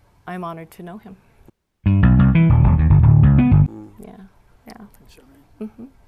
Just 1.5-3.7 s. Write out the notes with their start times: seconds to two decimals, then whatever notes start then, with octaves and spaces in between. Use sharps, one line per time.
1.86 G2
2.03 B1
2.19 C2
2.35 E3
2.49 D#1
2.64 D#1
2.78 D#2
2.90 G1
3.03 D1
3.23 C#2
3.38 B3
3.51 G1